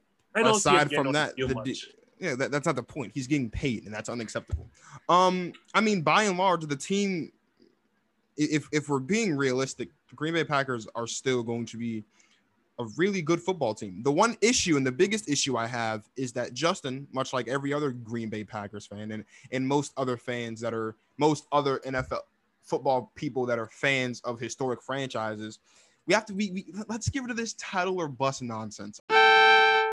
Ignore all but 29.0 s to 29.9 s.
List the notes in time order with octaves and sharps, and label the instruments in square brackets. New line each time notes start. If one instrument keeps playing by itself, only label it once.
[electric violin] A4 G5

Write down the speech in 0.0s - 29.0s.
aside from that, the, yeah, that, that's not the point. He's getting paid, and that's unacceptable. Um, I mean, by and large, the team if if we're being realistic, the Green Bay Packers are still going to be a really good football team. The one issue and the biggest issue I have is that Justin, much like every other Green Bay Packers fan and and most other fans that are most other NFL football people that are fans of historic franchises, we have to we, we let's get rid of this title or bust nonsense.